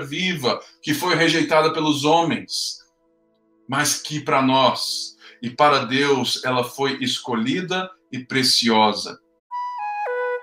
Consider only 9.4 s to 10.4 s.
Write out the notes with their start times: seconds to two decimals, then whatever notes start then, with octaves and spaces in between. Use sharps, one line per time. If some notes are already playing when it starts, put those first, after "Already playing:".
9.51 B5
9.79 G#5
10.06 B4